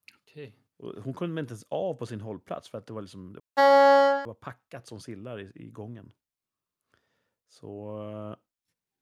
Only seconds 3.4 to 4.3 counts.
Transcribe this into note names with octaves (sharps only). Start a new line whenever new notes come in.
C#4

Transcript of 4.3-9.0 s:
var packat som sillar i, i gången. Så...